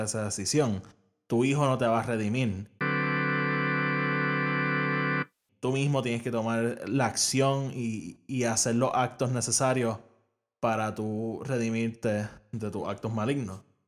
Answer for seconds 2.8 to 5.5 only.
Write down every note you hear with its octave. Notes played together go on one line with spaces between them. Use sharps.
D3 F#3 C4 A4 B4 D6